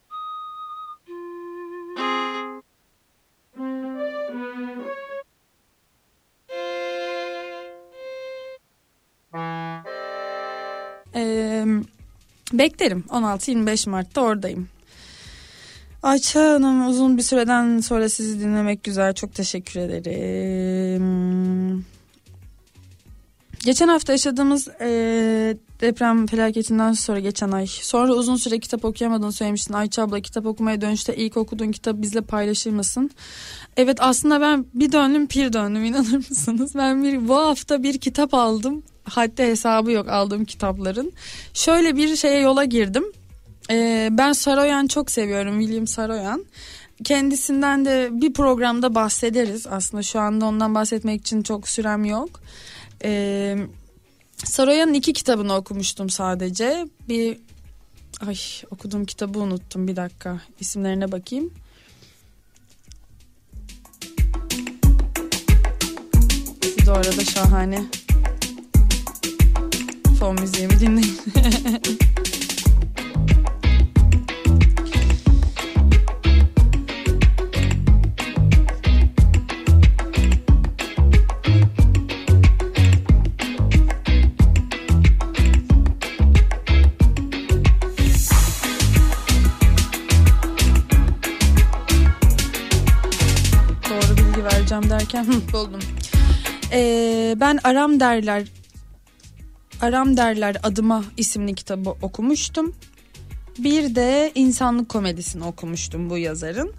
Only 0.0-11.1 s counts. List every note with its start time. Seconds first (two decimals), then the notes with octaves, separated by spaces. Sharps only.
0.11 D#6
1.07 F4
1.96 C4 G#4
3.57 C4
3.98 D5
4.34 B3
4.85 C#5
6.51 F4 C5
7.95 C5
9.33 E3
9.85 G3 C4 A4 C5 D5 D#5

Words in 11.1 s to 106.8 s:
E, beklerim. 16-25 Mart'ta oradayım. Ayça Hanım uzun bir süreden sonra sizi dinlemek güzel. Çok teşekkür ederim. Geçen hafta yaşadığımız e, deprem felaketinden sonra geçen ay sonra uzun süre kitap okuyamadığını söylemiştin. Ayça abla kitap okumaya dönüşte ilk okuduğun kitabı bizle paylaşır mısın? Evet aslında ben bir döndüm pir döndüm inanır mısınız? Ben bir bu hafta bir kitap aldım. Hatta hesabı yok aldığım kitapların. Şöyle bir şeye yola girdim. Ee, ben Saroyan çok seviyorum William Saroyan. Kendisinden de bir programda bahsederiz. Aslında şu anda ondan bahsetmek için çok sürem yok. Ee, Saroyan'ın iki kitabını okumuştum sadece. Bir ay okuduğum kitabı unuttum bir dakika. İsimlerine bakayım. De arada şahane fon müziğimi dinleyin. vereceğim derken buldum. Ee, ben aram derler Aram Derler Adıma isimli kitabı okumuştum. Bir de insanlık komedisini okumuştum bu yazarın.